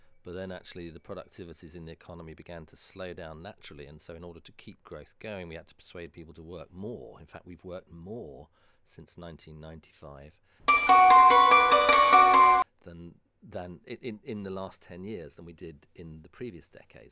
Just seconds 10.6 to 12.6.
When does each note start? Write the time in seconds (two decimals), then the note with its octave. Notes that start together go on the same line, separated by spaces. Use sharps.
10.68 D6
10.89 F#4 C#6
11.10 C6
11.30 B4 C#6
11.51 D6
11.72 D5 D#6
11.89 D6
11.93 C#6
12.13 F#4 D6
12.34 C6